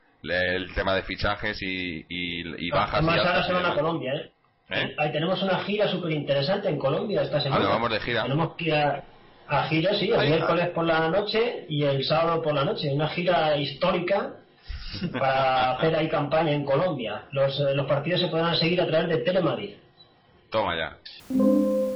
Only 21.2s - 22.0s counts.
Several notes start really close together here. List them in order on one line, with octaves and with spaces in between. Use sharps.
C4 G#3 C5 D4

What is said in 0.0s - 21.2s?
el tema de fichajes y, y, bajas. Además, ahora se van a Colombia, ¿eh? ¿Eh? Ahí tenemos una gira súper interesante en Colombia esta semana. vamos de gira. Tenemos que ir a, a gira, sí, el miércoles por la noche y el sábado por la noche. Una gira histórica para hacer ahí campaña en Colombia. Los, eh, los partidos se podrán seguir a través de Telemadrid. Toma ya.